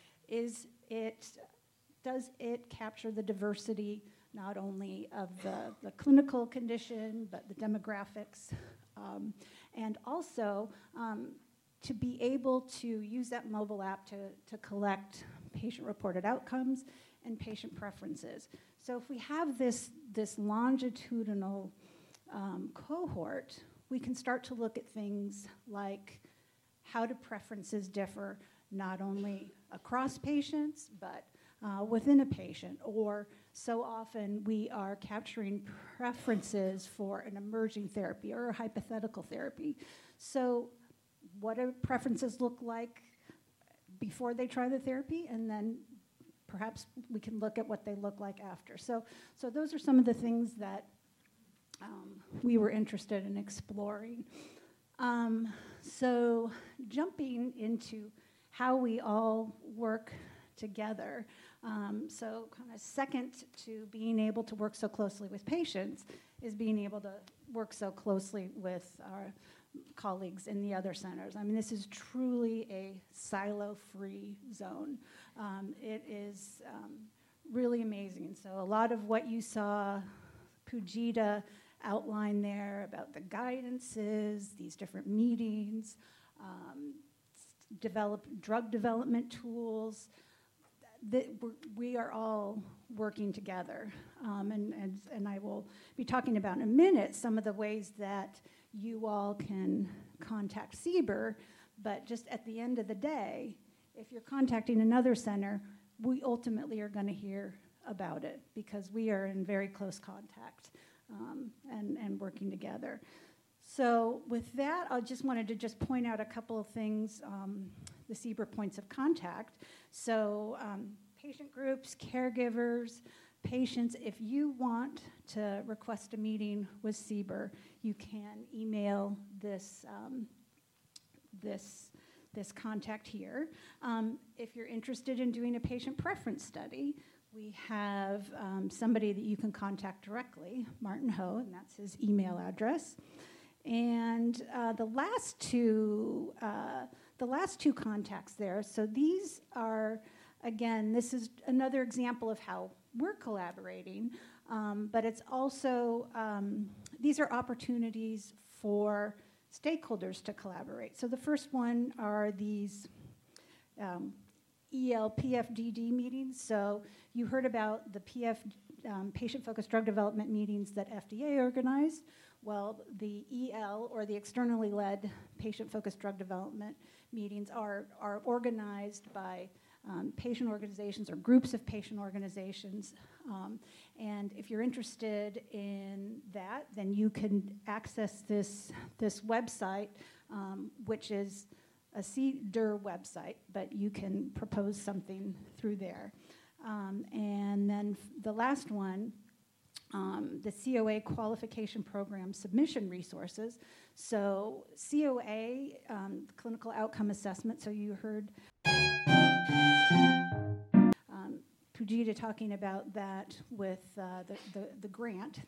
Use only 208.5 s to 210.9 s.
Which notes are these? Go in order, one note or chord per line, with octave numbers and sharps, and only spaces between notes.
D2 G#5
D3 F3 C4 D#4 G5
D3 G5
F3 C4
G#2
G3 A#3 D4 F4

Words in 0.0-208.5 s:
Is it, does it capture the diversity not only of the, the clinical condition, but the demographics? Um, and also, um, to be able to use that mobile app to, to collect patient reported outcomes and patient preferences. So if we have this, this longitudinal um, cohort, we can start to look at things like how do preferences differ not only across patients, but uh, within a patient, or so often we are capturing preferences for an emerging therapy or a hypothetical therapy. So what do preferences look like before they try the therapy, and then perhaps we can look at what they look like after. So, so those are some of the things that um, we were interested in exploring. Um, so, jumping into how we all work together. Um, so, kind of second to being able to work so closely with patients is being able to work so closely with our colleagues in the other centers. I mean, this is truly a silo free zone. Um, it is um, really amazing. So, a lot of what you saw Pujita outline there about the guidances, these different meetings, um, develop drug development tools. That we are all working together, um, and, and and I will be talking about in a minute some of the ways that you all can contact CBER, but just at the end of the day, if you're contacting another center, we ultimately are going to hear about it because we are in very close contact um, and, and working together. So with that, I just wanted to just point out a couple of things, um, the CBER points of contact. So um, patient groups, caregivers, patients, if you want to request a meeting with CBER, you can email this, um, this, this contact here. Um, if you're interested in doing a patient preference study, we have um, somebody that you can contact directly, Martin Ho, and that's his email address. And uh, the last two uh, the last two contacts there, so these are, again, this is another example of how we're collaborating, um, but it's also, um, these are opportunities for stakeholders to collaborate. So the first one are these um, ELPFDD meetings. So you heard about the PF, um, patient-focused drug development meetings that FDA organized. Well, the EL, or the externally led patient-focused drug development meetings, are, are organized by um, patient organizations or groups of patient organizations. Um, and if you're interested in that, then you can access this, this website, um, which is a CDER website, but you can propose something through there. Um, and then the last one, um, the COA qualification program submission resources. So, COA, um, clinical outcome assessment, so you heard